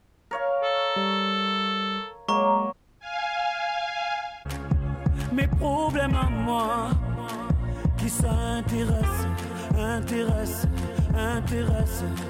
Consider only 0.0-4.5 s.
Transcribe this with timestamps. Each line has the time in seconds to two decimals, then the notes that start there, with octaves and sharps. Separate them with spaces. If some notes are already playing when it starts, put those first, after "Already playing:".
0.31 A#4 C#5 F5
0.63 A4
0.96 G3
2.29 F#3 G#3 A#3 A#5 C#6
3.00 F5 G#5